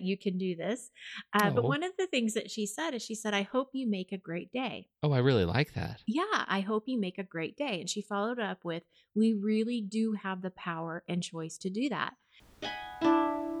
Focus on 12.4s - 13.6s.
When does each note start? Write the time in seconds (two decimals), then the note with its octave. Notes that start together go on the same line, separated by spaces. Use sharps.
12.62 D#5 F#5 G#5 B5
13.01 D4 E4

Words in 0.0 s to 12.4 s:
you can do this. Uh, oh. But one of the things that she said is she said, I hope you make a great day. Oh, I really like that. Yeah. I hope you make a great day. And she followed up with, We really do have the power and choice to do that.